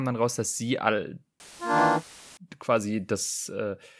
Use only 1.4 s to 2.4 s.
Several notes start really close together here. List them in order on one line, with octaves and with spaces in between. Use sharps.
F4 A#3 D4 D#3 E3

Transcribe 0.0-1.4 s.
dann raus, dass sie all